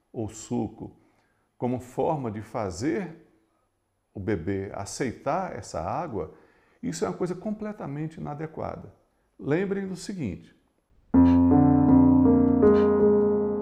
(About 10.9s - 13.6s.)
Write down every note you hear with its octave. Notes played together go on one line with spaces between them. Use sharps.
F2
D3
F2
A#3
G#3
G#3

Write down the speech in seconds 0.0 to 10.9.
ou suco, como forma de fazer o bebê aceitar essa água, isso é uma coisa completamente inadequada. Lembrem do seguinte: